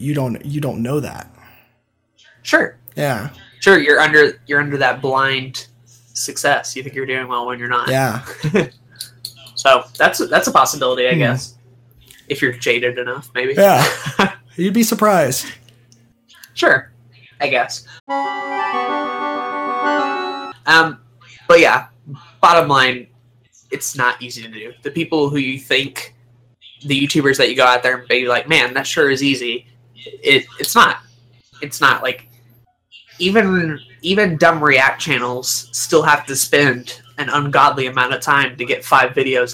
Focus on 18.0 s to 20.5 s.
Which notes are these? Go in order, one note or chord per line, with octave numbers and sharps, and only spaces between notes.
C#4 B5
G4
C#4
G5
G4 A5
B5
B3 C#6
D4 G4
B3
D4 G4
B3
D4 G4
B3
D4 G4 F#6
C#4 E6
F#4
C#4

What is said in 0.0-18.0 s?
you don't you don't know that. Sure. Yeah. Sure, you're under you're under that blind success. You think you're doing well when you're not. Yeah. So that's that's a possibility, I Hmm. guess. If you're jaded enough, maybe. Yeah. You'd be surprised. Sure, I guess.